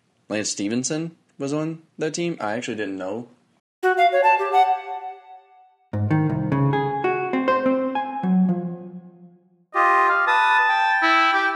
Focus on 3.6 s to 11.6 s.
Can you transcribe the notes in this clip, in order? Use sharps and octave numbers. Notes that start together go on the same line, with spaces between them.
F#4
F5
C#5
A5
G4
F#5
G#2
D#3
C2
C#3
G#4
F#4
C4
C5
C4
G#5
F#3
F3
F4 G4 D#5
F5
B4 A5 D#6
G5
E4
G4